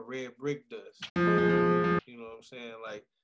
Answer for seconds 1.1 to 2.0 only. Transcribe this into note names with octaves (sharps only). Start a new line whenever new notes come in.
F3
G#3
F3
F3
F3